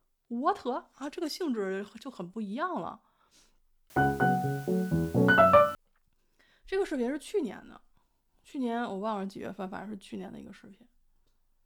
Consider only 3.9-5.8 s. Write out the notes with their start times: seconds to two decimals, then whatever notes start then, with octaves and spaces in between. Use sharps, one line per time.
3.96 C#2 F#5 F#6
4.20 C#3 F#3 B3 F#5 F#6
4.43 C#3
4.67 F#3 A3
4.91 E2
5.14 B2 F#3 A3 C#4
5.28 F#6
5.38 F#2 E5 E6
5.53 D5 D6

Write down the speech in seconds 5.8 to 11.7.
这个视频是去年的，去年我忘了几月份，反正是去年的一个视频。